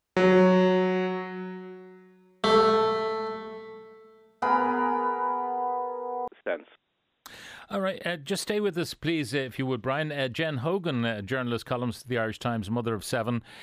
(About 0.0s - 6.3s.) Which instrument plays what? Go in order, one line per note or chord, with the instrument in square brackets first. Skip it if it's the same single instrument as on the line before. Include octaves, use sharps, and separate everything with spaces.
[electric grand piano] F#3
[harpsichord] A3
[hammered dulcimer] B3 G#4 A#4 B5